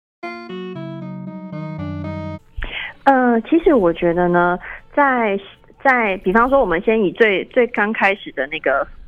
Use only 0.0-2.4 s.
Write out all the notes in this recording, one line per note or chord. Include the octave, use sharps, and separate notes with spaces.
A#3 F4
F#3 F#4
C#3 E4
F#3 D#4
G3 D#4
D#3 D#4
F#2 D4
G3 D#4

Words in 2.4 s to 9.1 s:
呃，其实我觉得呢，在在比方说，我们先以最最刚开始的那个。